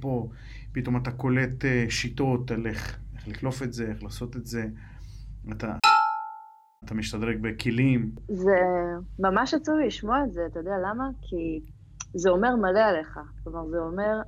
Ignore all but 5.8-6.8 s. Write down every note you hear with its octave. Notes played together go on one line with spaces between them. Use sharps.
G#5 A5 E6 F6